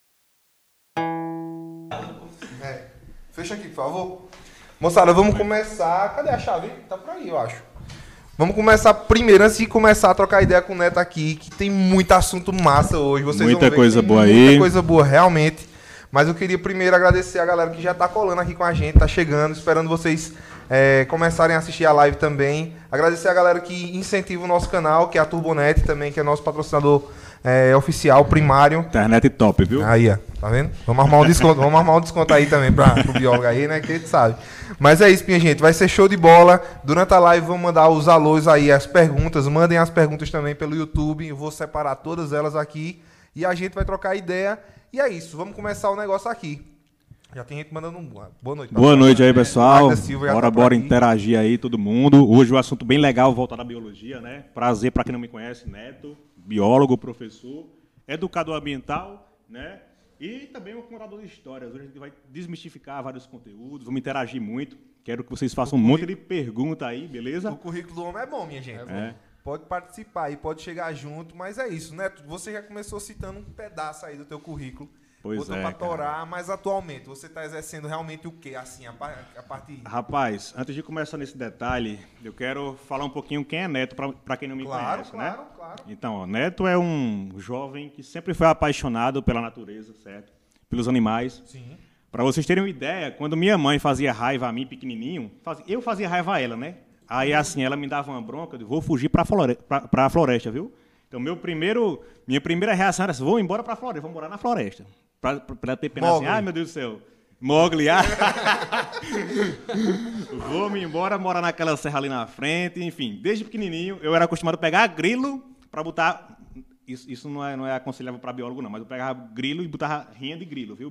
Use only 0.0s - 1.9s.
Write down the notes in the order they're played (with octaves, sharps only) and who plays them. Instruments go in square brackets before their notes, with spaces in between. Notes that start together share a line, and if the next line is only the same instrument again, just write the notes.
[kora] E3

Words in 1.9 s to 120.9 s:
é. Fecha aqui, por favor. Moçada, vamos começar. Cadê a chave? Tá por aí, eu acho. Vamos começar primeiro, antes de começar a trocar ideia com o Neto aqui, que tem muito assunto massa hoje. Vocês Muita vão ver que coisa boa muita aí. coisa boa, realmente. Mas eu queria primeiro agradecer a galera que já tá colando aqui com a gente, tá chegando, esperando vocês é, começarem a assistir a live também. Agradecer a galera que incentiva o nosso canal, que é a Turbonet também, que é nosso patrocinador é, oficial, primário. Internet top, viu? Aí, ó, tá vendo? Vamos arrumar um desconto, vamos arrumar um desconto aí também pra, pro biólogo aí, né? Que a gente sabe. Mas é isso, minha gente. Vai ser show de bola. Durante a live vamos mandar os alôs aí, as perguntas. Mandem as perguntas também pelo YouTube. Eu vou separar todas elas aqui. E a gente vai trocar ideia. E é isso, vamos começar o negócio aqui. Já tem gente mandando um boa noite. Boa noite aí, pessoal. Bora, tá bora aqui. interagir aí, todo mundo. Hoje o assunto bem legal, voltado à biologia, né? Prazer para quem não me conhece, Neto, biólogo, professor, educador ambiental, né? E também um contador de histórias. Hoje a gente vai desmistificar vários conteúdos, vamos interagir muito. Quero que vocês façam um monte de pergunta aí, beleza? O currículo do homem é bom, minha gente. É. Pode participar aí, pode chegar junto, mas é isso, né? Você já começou citando um pedaço aí do teu currículo. Pois Botou é, torar, mas atualmente você está exercendo realmente o quê? Assim, a, a partir. Rapaz, antes de começar nesse detalhe, eu quero falar um pouquinho quem é Neto, para quem não me Claro, conhece, claro, né? claro. Então, ó, Neto é um jovem que sempre foi apaixonado pela natureza, certo? Pelos animais. Sim. Para vocês terem uma ideia, quando minha mãe fazia raiva a mim, pequenininho, fazia- eu fazia raiva a ela, né? Aí, assim, ela me dava uma bronca, eu vou fugir para a floresta, viu? Então, meu primeiro, minha primeira reação era assim, vou embora para a floresta, vou morar na floresta. Para ela ter pena Mowgli. assim, ai, meu Deus do céu. Mogli, ah. Vou me embora, morar naquela serra ali na frente, enfim. Desde pequenininho, eu era acostumado a pegar grilo para botar... Isso, isso não, é, não é aconselhável para biólogo, não, mas eu pegava grilo e botava rinha de grilo, viu?